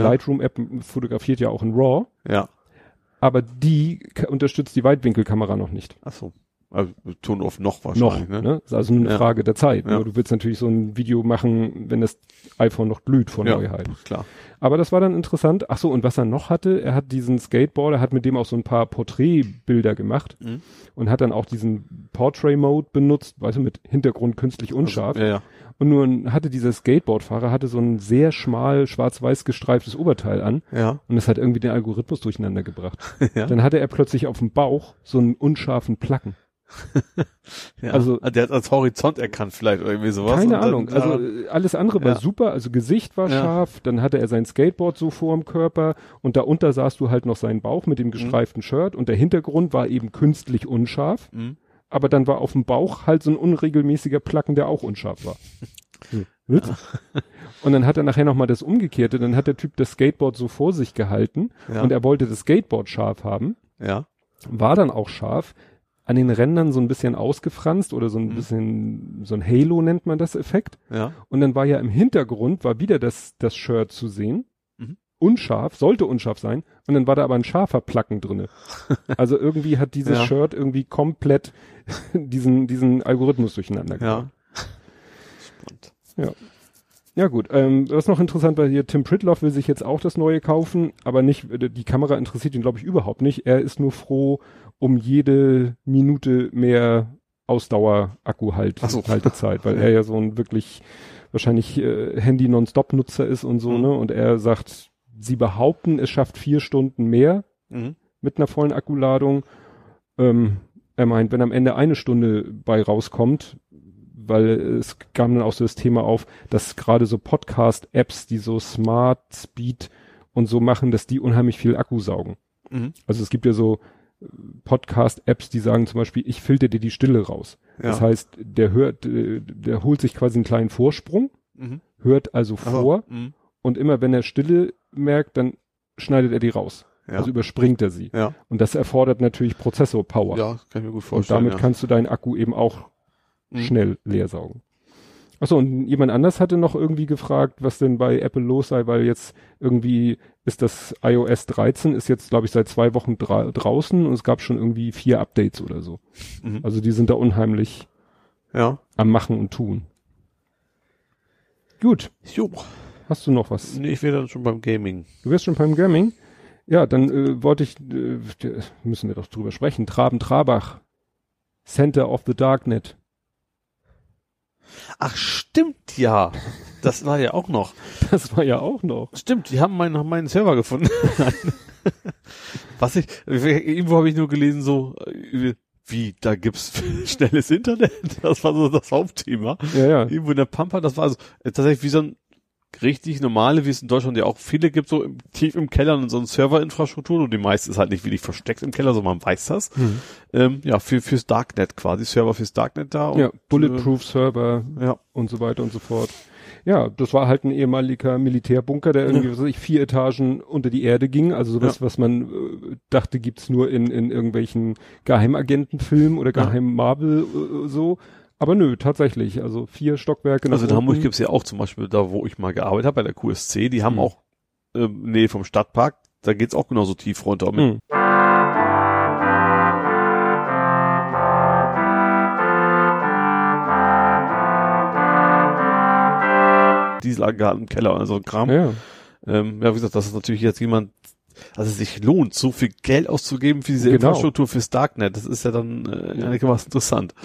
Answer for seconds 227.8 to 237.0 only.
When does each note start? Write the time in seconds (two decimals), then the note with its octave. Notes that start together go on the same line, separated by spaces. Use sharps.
227.91 D3 G3 B3 F4 C5
228.55 G2 D3 A3 E4
229.19 G2 F3 C4 G4 B4
229.82 D3 G3 B3 F4 A4
230.46 C3 F3 C4
231.11 E2 C3 F3
231.74 G3 B3 E4
232.38 F3 B3 F4 A4
233.01 D3 G3 D4
233.65 F2 D3 G3 C4
234.29 A2 F3 B3
234.93 D3 F3 B3 D4
235.57 D3 G3 C4
236.20 G3 D4 G4 C5 E5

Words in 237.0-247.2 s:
Dieselaggregaten im Keller, also Kram. Ja, Ähm, ja, wie gesagt, das ist natürlich jetzt jemand, also es sich lohnt, so viel Geld auszugeben für diese Genau. Infrastruktur fürs Darknet. Das ist ja dann äh, einigermaßen interessant.